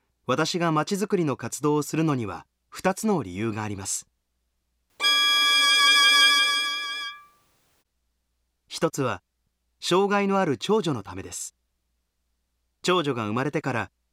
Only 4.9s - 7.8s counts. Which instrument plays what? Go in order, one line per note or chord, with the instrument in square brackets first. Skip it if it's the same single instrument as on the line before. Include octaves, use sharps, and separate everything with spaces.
[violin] D6 G#6